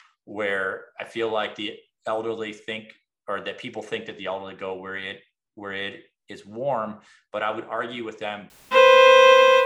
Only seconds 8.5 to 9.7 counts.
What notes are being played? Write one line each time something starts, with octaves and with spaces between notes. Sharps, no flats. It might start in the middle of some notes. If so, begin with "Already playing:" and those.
B4 C5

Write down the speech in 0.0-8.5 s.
where I feel like the elderly think or that people think that the elderly go where it where it is warm. But I would argue with them.